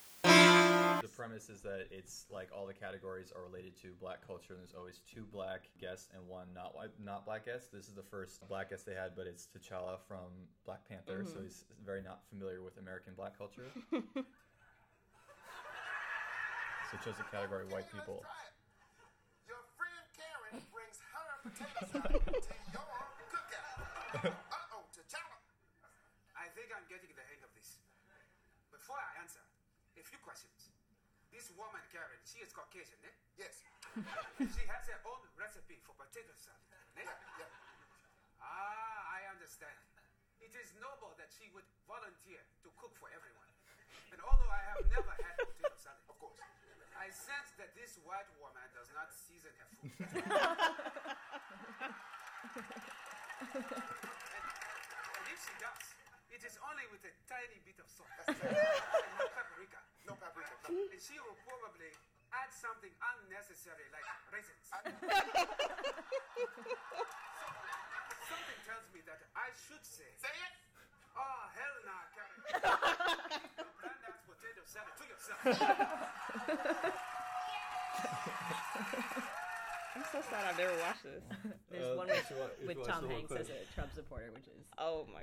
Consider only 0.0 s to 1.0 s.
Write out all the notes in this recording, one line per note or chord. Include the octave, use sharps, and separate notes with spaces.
F3 D4 E4